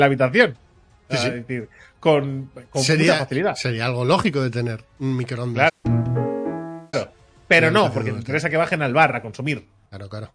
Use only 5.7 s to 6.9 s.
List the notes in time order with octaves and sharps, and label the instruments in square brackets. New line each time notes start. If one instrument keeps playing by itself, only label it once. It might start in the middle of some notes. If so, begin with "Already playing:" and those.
[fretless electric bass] A#2 [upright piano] E3
[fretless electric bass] B2
[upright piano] A#3 C#4 G#4
E3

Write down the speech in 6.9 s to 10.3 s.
Claro. Pero no, porque te interesa que bajen al bar a consumir. Claro, claro.